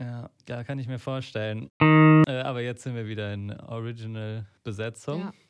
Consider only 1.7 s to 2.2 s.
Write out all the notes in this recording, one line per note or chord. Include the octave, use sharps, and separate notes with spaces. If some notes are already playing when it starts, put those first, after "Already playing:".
D#3